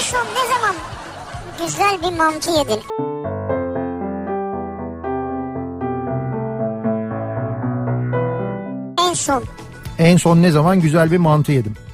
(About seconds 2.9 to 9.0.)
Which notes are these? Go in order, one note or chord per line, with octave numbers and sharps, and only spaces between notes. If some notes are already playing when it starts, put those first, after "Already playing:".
Already playing: A4
D3
G1
F2 C5
F2
G3
G3 G4
E2
E2
C3 G4
C3
F2
B2 G4
C2
A3
A2
A2
A1
B1
B2
B1
E3 B4
G3
C3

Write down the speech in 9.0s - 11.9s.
En son. En son ne zaman güzel bir mantı yedim.